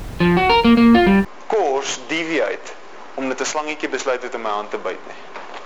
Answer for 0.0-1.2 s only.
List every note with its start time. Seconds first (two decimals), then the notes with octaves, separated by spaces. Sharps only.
0.20 F3
0.37 F#4
0.49 A#4
0.64 A#3
0.77 A#3
0.95 F4
1.07 G3